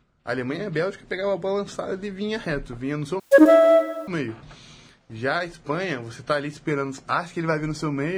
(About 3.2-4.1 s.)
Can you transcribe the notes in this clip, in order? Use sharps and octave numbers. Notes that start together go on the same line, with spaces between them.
C#5
D#4
E5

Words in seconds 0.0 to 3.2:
A Alemanha e a Bélgica pegavam a bola lançada e vinha reto, vinha no seu